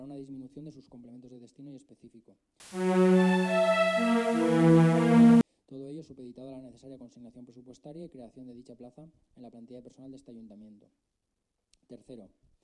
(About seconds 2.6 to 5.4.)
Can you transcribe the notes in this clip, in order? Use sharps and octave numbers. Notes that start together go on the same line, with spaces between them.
F#3
A5
E5
A#3
E3
A#3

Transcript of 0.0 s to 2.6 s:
una disminución de sus complementos de destino y específico.